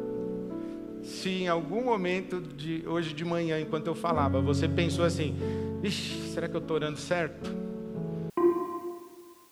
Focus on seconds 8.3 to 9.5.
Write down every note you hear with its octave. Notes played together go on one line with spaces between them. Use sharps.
F4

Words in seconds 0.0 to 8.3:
se em algum momento de hoje de manhã, enquanto eu falava, você pensou assim: será que eu estou orando certo?